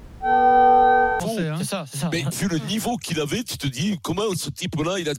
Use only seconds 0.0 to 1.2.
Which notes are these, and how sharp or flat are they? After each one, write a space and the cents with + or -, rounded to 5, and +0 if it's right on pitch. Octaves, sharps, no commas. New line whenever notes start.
B3 -20 A4 +0 G5 -30